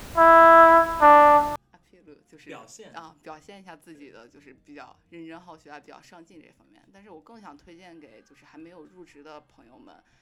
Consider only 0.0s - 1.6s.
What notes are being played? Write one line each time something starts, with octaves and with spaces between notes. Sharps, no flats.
E4
D4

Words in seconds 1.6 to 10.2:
appeal 就是表现啊，表现一下自己的就是比较认真好学啊，比较上进这方面。但是我更想推荐给就是还没有入职的朋友们，